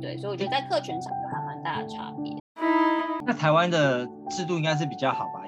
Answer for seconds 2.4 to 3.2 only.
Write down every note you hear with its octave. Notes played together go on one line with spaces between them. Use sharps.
D#4 E4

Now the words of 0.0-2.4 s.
对，所以我觉得在客群上有还蛮大的差别。